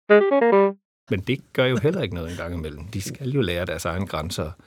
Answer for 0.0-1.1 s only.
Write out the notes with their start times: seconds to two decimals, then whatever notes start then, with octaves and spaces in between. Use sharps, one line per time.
0.10 G#3
0.20 G4
0.31 C#4
0.41 A#3
0.52 G3